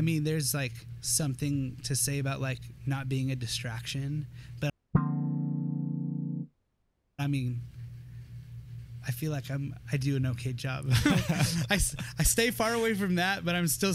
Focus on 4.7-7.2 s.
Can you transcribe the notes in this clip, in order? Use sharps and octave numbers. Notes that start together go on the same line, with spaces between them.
D3 F3 A#3 C4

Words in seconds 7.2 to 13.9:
I mean, I feel like I'm I do an okay job. I, I stay far away from that, but I'm still